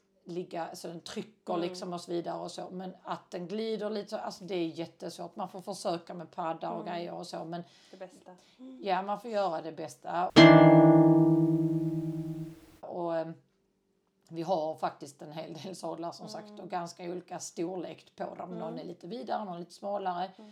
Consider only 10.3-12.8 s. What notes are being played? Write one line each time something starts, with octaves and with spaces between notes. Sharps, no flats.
D#3 E3 D4 C6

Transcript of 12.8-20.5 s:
Och, eh, vi har faktiskt en hel del sadlar som sagt och ganska olika storlek på dem. Någon är lite vidare, någon är lite smalare,